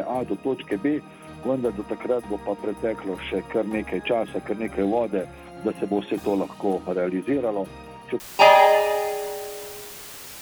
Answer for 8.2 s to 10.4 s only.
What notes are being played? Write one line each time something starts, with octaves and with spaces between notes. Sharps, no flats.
G#4 D5 D#5 G5 G#5 A#5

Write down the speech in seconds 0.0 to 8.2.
A do točke B, vendar do takrat bo pa preteklo še kar nekaj časa, kar nekaj vode, da se bo vse to lahko realiziralo. Če